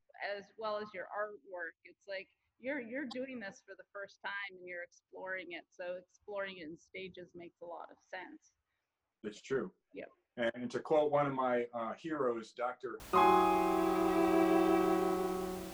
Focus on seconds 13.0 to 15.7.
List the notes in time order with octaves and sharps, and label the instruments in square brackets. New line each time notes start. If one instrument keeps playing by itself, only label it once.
[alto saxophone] F#3 [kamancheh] E4 G4 [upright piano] G#5 C6 D#6